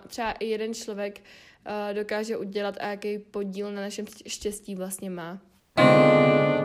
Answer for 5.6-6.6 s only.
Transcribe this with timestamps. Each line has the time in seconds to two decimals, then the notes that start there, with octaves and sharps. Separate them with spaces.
5.78 D3 D#3 G#3 B3 C4 D4 F4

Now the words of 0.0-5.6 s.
Třeba i jeden člověk uh, dokáže udělat a jaký podíl na našem štěstí vlastně má.